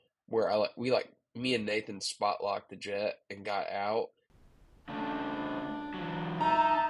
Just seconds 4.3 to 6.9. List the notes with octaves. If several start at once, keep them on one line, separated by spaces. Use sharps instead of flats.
C#3 A3 D4
E3 F#3
D#4 E5 A5 A#5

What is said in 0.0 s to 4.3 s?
where I like we like me and Nathan spot locked the jet and got out.